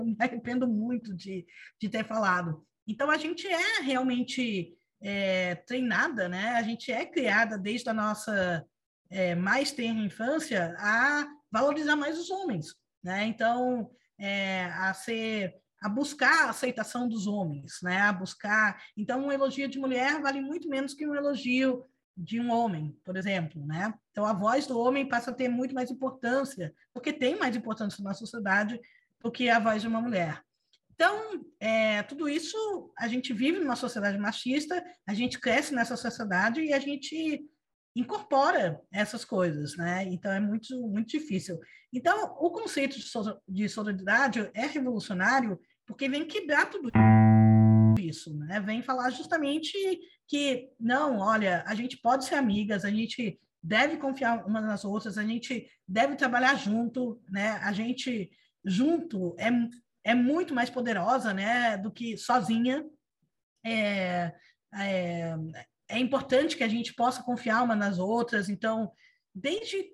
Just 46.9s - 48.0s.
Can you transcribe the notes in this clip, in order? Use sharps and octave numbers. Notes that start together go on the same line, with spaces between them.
A2